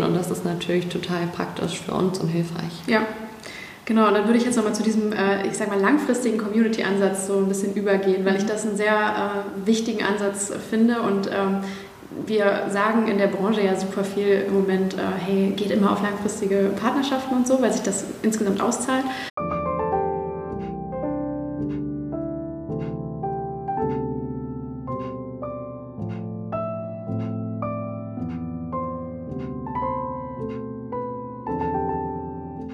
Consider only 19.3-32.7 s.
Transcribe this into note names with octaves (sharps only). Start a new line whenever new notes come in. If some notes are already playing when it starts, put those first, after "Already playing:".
E2 D3 F3 A3 D5 D6
D5 D6
C5 C6
A4 A5
G4 G5
C2 C3 E3 A3 C4
C5
D4 D5
D2 D3 G3
E4 E5
D2 C3 E3 A3 C4
G4 G5
G5
D2 C3 G3 B3 A4 A5
B2 G3 C4 C5 C6
D5 D6
A2 F3 A3
E5 E6
A2 F3 C4
D5 D6
F2 E3 B3
C5 C6
D2 C3 G3 B3
A5
B5
C5 C6
B2 A3 C4
B4 B5
E2 D3 F3 C4 A4 A5
A4 A5
G4 G5
A4 A5
A3 C4